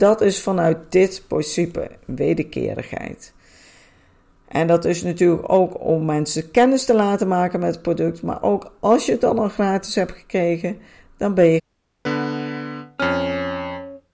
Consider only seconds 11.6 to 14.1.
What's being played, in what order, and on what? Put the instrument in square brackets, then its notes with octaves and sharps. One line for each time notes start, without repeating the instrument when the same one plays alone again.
[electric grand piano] D3 B3 B4
[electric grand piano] F2 F6 [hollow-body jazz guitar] C#4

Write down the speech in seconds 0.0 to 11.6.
dat is vanuit dit principe wederkerigheid. En dat is natuurlijk ook om mensen kennis te laten maken met het product, maar ook als je het dan al gratis hebt gekregen, dan ben je